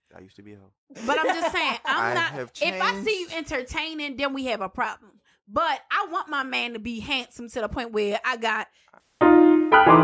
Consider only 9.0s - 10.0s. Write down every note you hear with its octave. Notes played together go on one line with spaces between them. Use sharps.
D#4 F4
A4 G5 B5 D#6 F6 F#6
E3 D#4 C6 D6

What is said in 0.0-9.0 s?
I used to be a hoe. But I'm just saying, I'm I not. have If I see you entertaining, then we have a problem. But I want my man to be handsome to the point where I got ah,